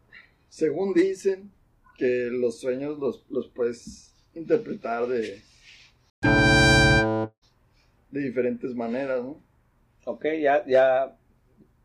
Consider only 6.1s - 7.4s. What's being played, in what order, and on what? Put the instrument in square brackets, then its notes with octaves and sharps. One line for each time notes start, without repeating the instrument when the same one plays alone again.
[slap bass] F#1 B1 D4 [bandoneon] A2 [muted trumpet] G5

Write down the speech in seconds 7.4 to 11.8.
de diferentes maneras, ¿no? Ok, ya, ya